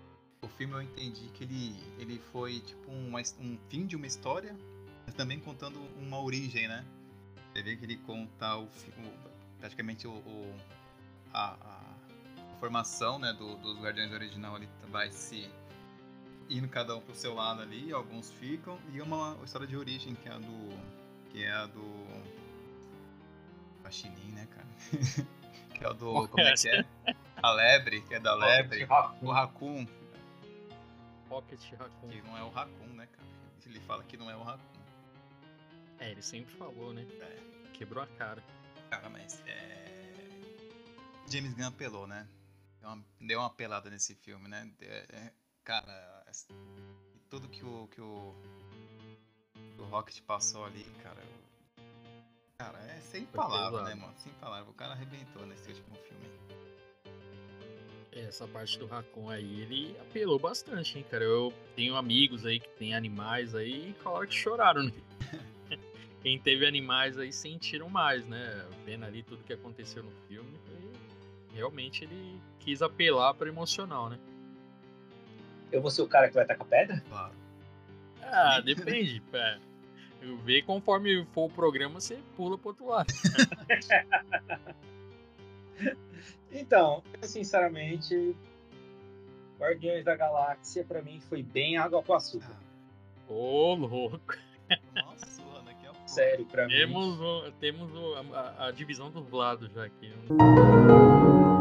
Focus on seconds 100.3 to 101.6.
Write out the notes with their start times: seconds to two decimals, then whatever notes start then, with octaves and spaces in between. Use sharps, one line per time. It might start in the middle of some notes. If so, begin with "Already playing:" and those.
Already playing: D#3
100.39 B1 A#5
100.57 G#3 B4
100.72 B2 A#4
100.89 F#1 G#4
101.05 D3
101.22 F#2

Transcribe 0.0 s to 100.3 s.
o filme, eu entendi que ele, ele foi tipo um, um fim de uma história, mas também contando uma origem, né? Você vê que ele conta o, praticamente o, o a, a, formação né, do, dos Guardiões original ali vai se indo cada um pro seu lado ali, alguns ficam, e uma história de origem, que é a do. Que é a do. Faxinim, né, cara? que é o do. Como é que é? A lebre, que é da lebre. O Raccoon. Pocket Raccoon. Que não é o Raccoon, né, cara? Ele fala que não é o Raccoon. É, ele sempre falou, né? É. Quebrou a cara. Cara, mas é. James Gunn apelou, né? Deu uma, deu uma pelada nesse filme, né? É, é Cara, tudo que o, que o, que o Rocket passou ali, cara. Cara, é sem palavras, né, mano? Sem palavras. O cara arrebentou nesse último filme. Essa parte do Raccoon aí, ele apelou bastante, hein, cara. Eu tenho amigos aí que tem animais aí e falaram que choraram, né? Quem teve animais aí sentiram mais, né? Vendo ali tudo que aconteceu no filme. Realmente ele quis apelar para emocional, né? Eu vou ser o cara que vai tacar pedra? Claro. Ah, depende. Eu ver conforme for o programa, você pula pro outro lado. então, eu, sinceramente, Guardiões da Galáxia para mim foi bem água com açúcar. Ô, oh, louco. Sério, pra temos mim. O, temos o, a, a, divisão dos lados já aqui.